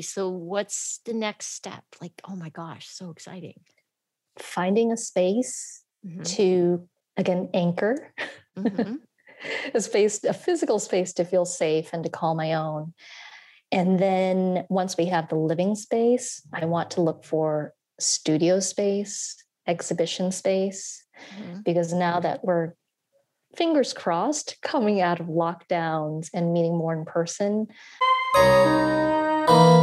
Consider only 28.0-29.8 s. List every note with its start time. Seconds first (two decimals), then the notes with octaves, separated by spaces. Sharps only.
28.01 C6
28.34 C2 C#5 A#5 D#6
28.65 D#4
29.48 E3 A#3 B5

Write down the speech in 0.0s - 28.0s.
So, what's the next step? Like, oh my gosh, so exciting! Finding a space mm-hmm. to again anchor. Mm-hmm a space, a physical space to feel safe and to call my own. And then once we have the living space, I want to look for studio space, exhibition space, mm-hmm. because now that we're fingers crossed coming out of lockdowns and meeting more in person,